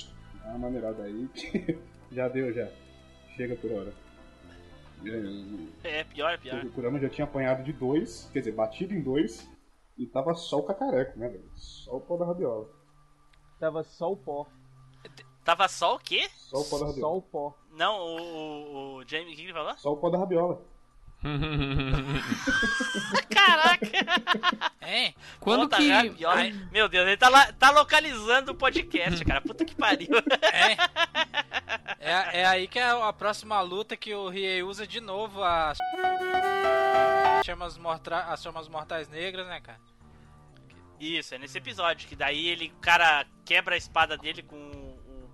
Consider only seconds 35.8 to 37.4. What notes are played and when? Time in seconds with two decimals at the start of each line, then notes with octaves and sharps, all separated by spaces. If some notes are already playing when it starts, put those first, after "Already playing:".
Already playing: F#5
35.92 E4
35.96 F#4
36.04 F#5
36.19 F#4
36.34 F#5
36.42 G4
36.64 E5 G5
36.94 E5 G5
37.24 F#5 A5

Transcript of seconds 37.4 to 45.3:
chamas, mortra as chamas mortais negras, né, cara? Isso, é nesse episódio, que daí ele, o cara quebra a espada dele com o